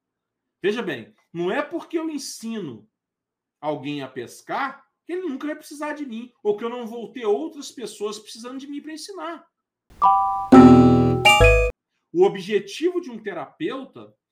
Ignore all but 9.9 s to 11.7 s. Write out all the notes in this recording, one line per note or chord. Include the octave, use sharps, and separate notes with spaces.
G5 B5 D6
E2 B2 C4 F#4 G5 E6
D#5 G#5 D6 D7 F7
G#1 B4 E5 G#6 D#7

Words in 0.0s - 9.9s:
Veja bem, não é porque eu ensino alguém a pescar que ele nunca vai precisar de mim, ou que eu não vou ter outras pessoas precisando de mim para ensinar.